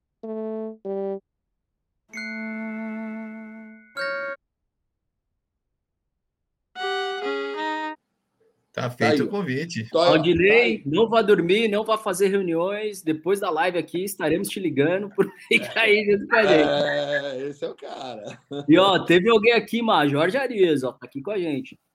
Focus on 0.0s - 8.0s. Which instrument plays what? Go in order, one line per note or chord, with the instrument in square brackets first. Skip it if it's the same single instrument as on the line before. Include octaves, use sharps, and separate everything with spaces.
[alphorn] A3
G3
[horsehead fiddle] A3 [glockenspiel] F#6 C7 C#7
[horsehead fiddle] C#5 [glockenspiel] F6 G6 A#6
[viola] G4 F#5
C#4 G#4
D#4